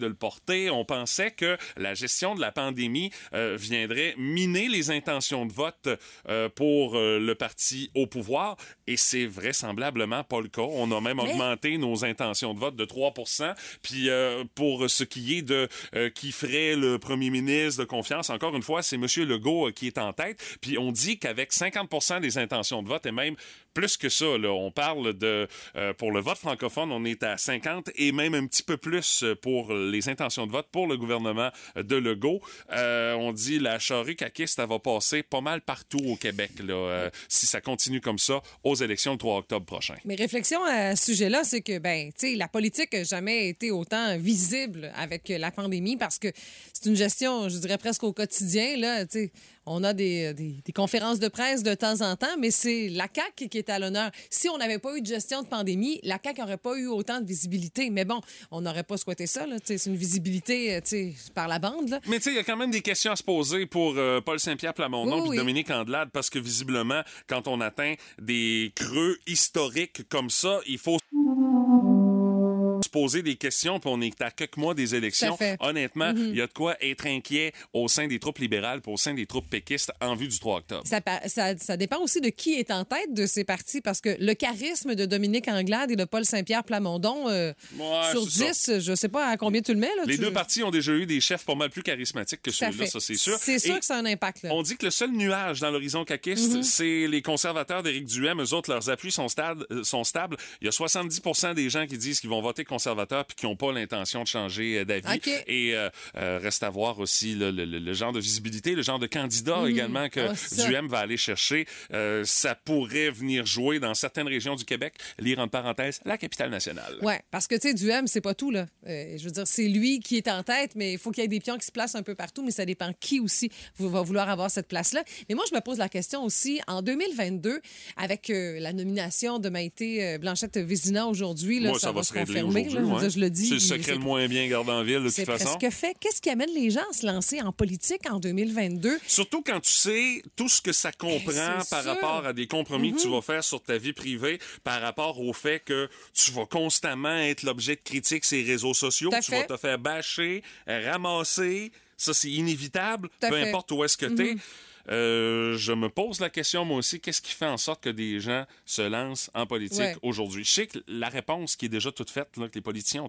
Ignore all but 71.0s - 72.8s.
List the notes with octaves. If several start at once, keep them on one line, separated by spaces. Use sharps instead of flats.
D4
C4
C4
B3
B3
G3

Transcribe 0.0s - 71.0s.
de le porter, on pensait que la gestion de la pandémie euh, viendrait miner les intentions de vote euh, pour euh, le parti au pouvoir et c'est vraisemblablement pas le cas. On a même Mais- augmenté nos intentions de vote de 3 puis euh, pour ce qui est de euh, qui ferait le premier ministre de confiance, encore une fois, c'est monsieur Legault euh, qui est en tête, puis on dit qu'avec 50% des intentions de vote et même plus que ça là, on parle de euh, pour le vote francophone, on est à 50 et même un petit peu plus pour les intentions de vote pour le gouvernement de Legault. Euh, on dit la charrue caquiste, elle va passer pas mal partout au Québec là, euh, si ça continue comme ça aux élections le 3 octobre prochain. Mes réflexions à ce sujet-là, c'est que, ben, tu sais, la politique n'a jamais été autant visible avec la pandémie parce que c'est une gestion, je dirais presque au quotidien, là. On a des, des, des conférences de presse de temps en temps, mais c'est la CAQ qui est à l'honneur. Si on n'avait pas eu de gestion de pandémie, la CAQ n'aurait pas eu autant de visibilité. Mais bon, on n'aurait pas souhaité ça, c'est une visibilité, euh, par la bande, là. Mais il y a quand même des questions à se poser pour euh, Paul Saint-Pierre Plamondon et oui. Dominique Andelade parce que visiblement, quand on atteint des creux historiques comme ça, il faut